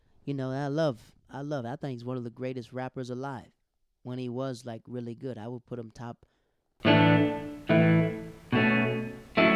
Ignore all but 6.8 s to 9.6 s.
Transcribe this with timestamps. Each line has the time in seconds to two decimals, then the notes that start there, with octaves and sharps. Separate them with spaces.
6.85 A2 E3 A3 D4
7.69 A2 E3 A3 E4
8.53 B2 A3 C#4
9.37 F#3 A3 C#4 E4